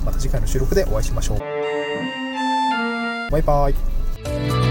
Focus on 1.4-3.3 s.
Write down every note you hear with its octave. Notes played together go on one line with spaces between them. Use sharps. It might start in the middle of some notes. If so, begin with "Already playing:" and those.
Already playing: D3
A#5
C4
A5
A#3 F5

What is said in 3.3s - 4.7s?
バイバイ。